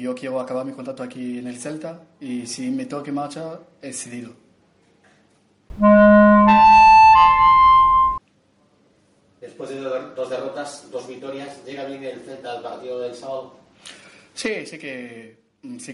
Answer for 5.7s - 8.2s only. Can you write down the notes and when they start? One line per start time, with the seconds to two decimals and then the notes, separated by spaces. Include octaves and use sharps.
5.79 G#3
6.48 A5
7.15 C6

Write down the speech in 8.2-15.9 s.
Después de dos derrotas, dos victorias, ¿llega bien el Celta al partido del sábado? Sí, sí que, sí